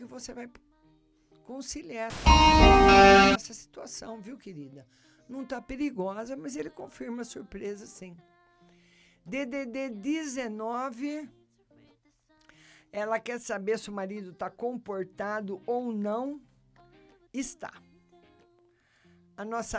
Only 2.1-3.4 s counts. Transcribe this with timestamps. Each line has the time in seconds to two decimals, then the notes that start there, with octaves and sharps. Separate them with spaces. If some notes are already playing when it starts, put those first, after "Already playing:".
2.27 D2 D#4 A#5 C6
2.60 B3 C4 G4 A4 F#5
2.88 G3